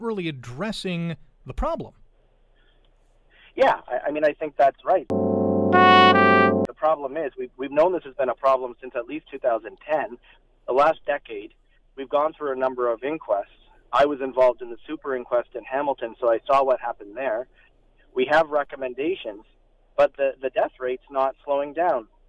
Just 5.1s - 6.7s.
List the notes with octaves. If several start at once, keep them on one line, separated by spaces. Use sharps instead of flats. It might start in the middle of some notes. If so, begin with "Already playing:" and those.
Already playing: G2 F#3 A3 C4
F#4
G4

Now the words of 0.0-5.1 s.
really addressing the problem. Yeah, I, I mean, I think that's right.